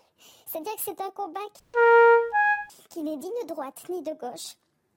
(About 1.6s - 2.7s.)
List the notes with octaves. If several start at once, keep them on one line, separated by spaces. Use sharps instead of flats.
A#4
G#5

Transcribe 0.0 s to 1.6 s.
C'est-à-dire que c'est un combat